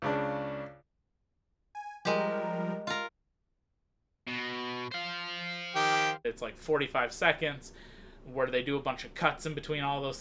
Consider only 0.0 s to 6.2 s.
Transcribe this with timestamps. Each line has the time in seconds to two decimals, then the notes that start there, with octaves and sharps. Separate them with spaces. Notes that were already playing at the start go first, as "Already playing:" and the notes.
0.02 C#2 C#3 D4
1.75 G#5
2.05 F3 G3 G#3 G4 A#4
2.87 F4 A#4
4.27 B2
4.92 C5 F5
5.75 D#3 G4 G5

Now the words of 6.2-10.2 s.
it's like 45 seconds where they do a bunch of cuts in between all those